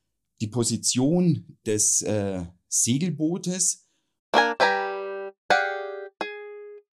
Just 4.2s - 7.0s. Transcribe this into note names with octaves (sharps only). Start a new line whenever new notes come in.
A#3 D4 A#4 G#5
G3 G4 B4 G#5 A#5
G4 G#4 D5 F5 F#5
G#4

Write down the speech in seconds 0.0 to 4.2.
Die Position des äh, Segelbootes